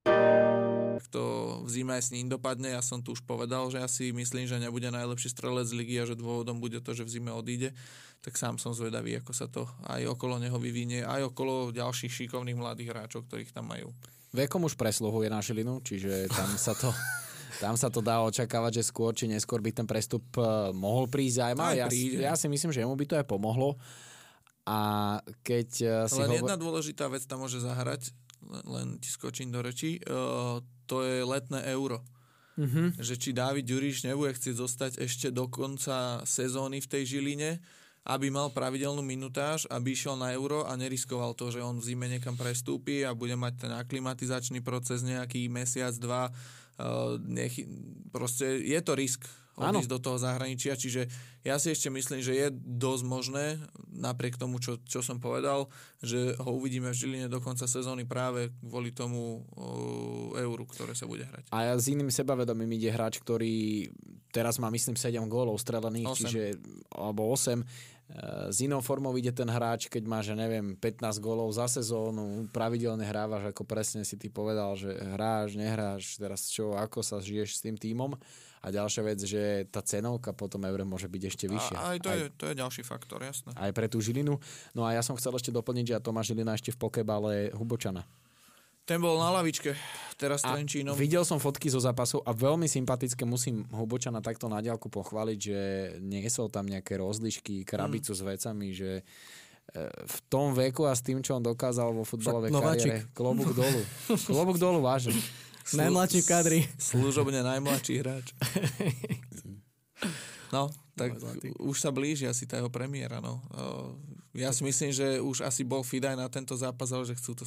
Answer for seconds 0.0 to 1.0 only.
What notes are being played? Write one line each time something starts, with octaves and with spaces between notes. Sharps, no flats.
A#2 G3 D#4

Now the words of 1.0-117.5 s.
ak to v zime aj s ním dopadne. Ja som tu už povedal, že ja si myslím, že nebude najlepší strelec z ligy a že dôvodom bude to, že v zime odíde. Tak sám som zvedavý, ako sa to aj okolo neho vyvinie, aj okolo ďalších šikovných mladých hráčov, ktorých tam majú. Vekom už presluhuje na Žilinu, čiže tam sa to tam sa to dá očakávať, že skôr či neskôr by ten prestup e, mohol prísť aj mal. Ja, ja si myslím, že mu by to aj pomohlo. A keď e, si Len hovor... jedna dôležitá vec tam môže zahrať, len, ti skočím do rečí, uh, to je letné euro. Mm-hmm. Že či Dávid Ďuriš nebude chcieť zostať ešte do konca sezóny v tej Žiline, aby mal pravidelnú minutáž, aby išiel na euro a neriskoval to, že on v zime niekam prestúpi a bude mať ten aklimatizačný proces nejaký mesiac, dva. Uh, nech, proste je to risk odísť ano. do toho zahraničia, čiže ja si ešte myslím, že je dosť možné, napriek tomu, čo, čo som povedal, že ho uvidíme v Žiline do konca sezóny práve kvôli tomu uh, euru, ktoré sa bude hrať. A ja s iným sebavedomím ide hráč, ktorý teraz má myslím 7 gólov strelených, 8. čiže alebo 8 s inou formou ide ten hráč, keď má, že neviem, 15 gólov za sezónu, pravidelne hrávaš, ako presne si ty povedal, že hráš, nehráš, teraz čo, ako sa žiješ s tým tímom. A ďalšia vec, že tá cenovka potom eure môže byť ešte vyššia. A, aj to, aj, je, to je ďalší faktor, jasné. Aj pre tú Žilinu. No a ja som chcel ešte doplniť, že Tomáš Žilina ešte v pokebale Hubočana. Ten bol na lavičke, teraz a Trenčínom. Videl som fotky zo zápasov a veľmi sympatické musím Hubočana takto na diálku pochváliť, že niesol tam nejaké rozlišky, krabicu mm. s vecami, že e, v tom veku a s tým, čo on dokázal vo futbalovej kariére, klobúk dolu. klobúk dolu, vážne. Najmladší v kadri. Služobne najmladší hráč. No, tak už sa blíži asi tá jeho premiéra. No. Ja si myslím, že už asi bol Fidaj na tento zápas, ale že chcú to